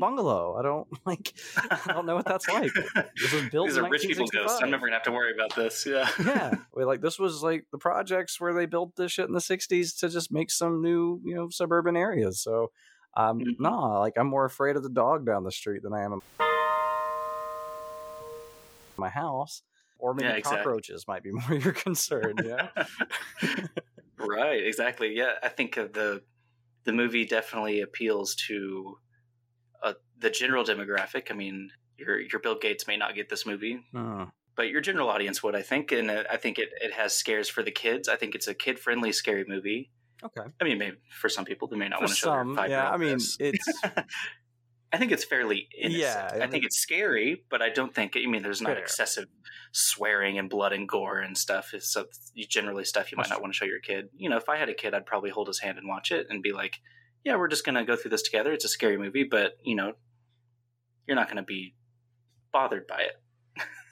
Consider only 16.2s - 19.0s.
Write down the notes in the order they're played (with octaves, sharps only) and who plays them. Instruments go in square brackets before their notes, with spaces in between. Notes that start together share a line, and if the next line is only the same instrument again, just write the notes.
[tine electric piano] A#4 D#5 A#5 C6 D#6 A6